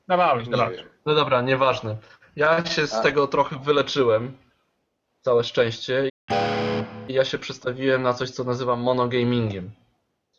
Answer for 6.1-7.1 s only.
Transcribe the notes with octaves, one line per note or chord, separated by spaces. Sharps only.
A2 G#4 B4 D5 F5 G5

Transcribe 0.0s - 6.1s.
Dawałeś, dawałeś. No dobra, nieważne. Ja się z A. tego trochę wyleczyłem. Całe szczęście.